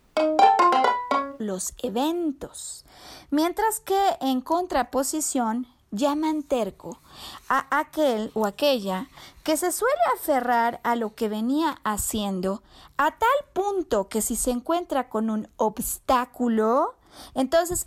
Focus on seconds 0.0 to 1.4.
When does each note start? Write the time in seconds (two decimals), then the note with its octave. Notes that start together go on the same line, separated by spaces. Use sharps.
0.17 D#4
0.39 A4 G5
0.59 F4
0.72 C4
0.84 B4
1.11 C#4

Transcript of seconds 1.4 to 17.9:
los eventos. Mientras que en contraposición, llaman terco a aquel o aquella que se suele aferrar a lo que venía haciendo a tal punto que si se encuentra con un obstáculo, entonces